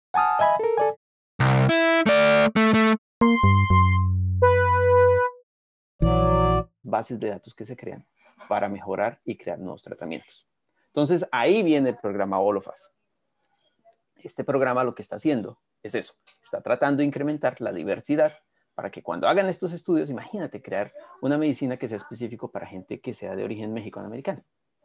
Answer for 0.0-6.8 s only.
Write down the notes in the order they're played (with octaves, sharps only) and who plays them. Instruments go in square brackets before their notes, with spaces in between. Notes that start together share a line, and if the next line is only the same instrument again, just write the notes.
[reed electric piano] F#5 G#5 A5 D#6 F6
D#5 E5 G#5 B5
A4 A#4
A4 D5 G#5
[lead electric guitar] C2
E4
A3 D5
A3
A3
[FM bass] A#3 [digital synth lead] C6
[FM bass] G2
F#2
[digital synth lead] B4
[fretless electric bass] A#1 E3 [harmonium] F#3 D5